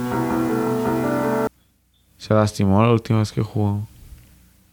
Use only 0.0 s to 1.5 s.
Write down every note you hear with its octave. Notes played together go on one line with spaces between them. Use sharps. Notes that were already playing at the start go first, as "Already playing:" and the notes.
Already playing: B2
C2
C2
A3
B2
C2
D4
A3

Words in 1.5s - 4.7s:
Se lastimó la última vez que jugó.